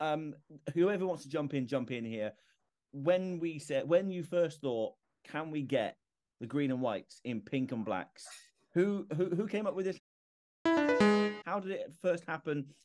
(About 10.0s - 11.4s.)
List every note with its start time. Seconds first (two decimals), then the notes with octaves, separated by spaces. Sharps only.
10.65 E4
10.77 D4
10.89 B4
11.00 G#3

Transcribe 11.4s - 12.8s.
How did it first happen?